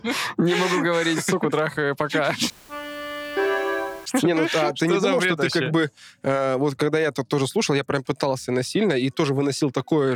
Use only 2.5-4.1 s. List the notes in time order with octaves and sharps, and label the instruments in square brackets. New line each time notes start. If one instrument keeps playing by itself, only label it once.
[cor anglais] D4
[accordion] E4 C#5 G5 [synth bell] G4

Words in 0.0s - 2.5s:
Не могу говорить, суку, трахаю пока.